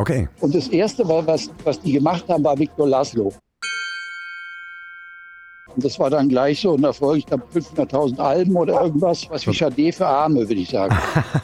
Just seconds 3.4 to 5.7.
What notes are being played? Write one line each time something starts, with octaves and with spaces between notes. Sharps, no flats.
F6 G6 C#7 D#7 G7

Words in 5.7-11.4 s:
Und das war dann gleich so ein Erfolg, ich glaube 500.000 Alben oder irgendwas, was wie Chade für Arme, würde ich sagen.